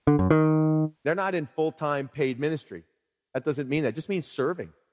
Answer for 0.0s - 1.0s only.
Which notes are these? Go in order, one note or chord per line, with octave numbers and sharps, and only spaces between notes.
D3
F#2
D#3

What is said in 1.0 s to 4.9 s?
They're not in full-time paid ministry. That doesn't mean that. It just means serving.